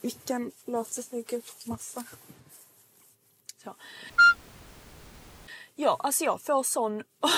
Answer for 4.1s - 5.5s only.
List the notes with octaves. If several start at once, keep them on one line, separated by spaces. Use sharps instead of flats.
F6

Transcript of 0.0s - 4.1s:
micken låter snygg upp massa. Så.